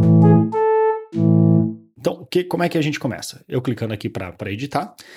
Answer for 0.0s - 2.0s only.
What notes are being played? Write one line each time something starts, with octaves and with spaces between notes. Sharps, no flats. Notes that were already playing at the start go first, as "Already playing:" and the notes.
Already playing: A2 E3
G#4
A4
A2 E3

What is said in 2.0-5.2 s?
Então, que, como é que a gente começa? Eu clicando aqui para editar.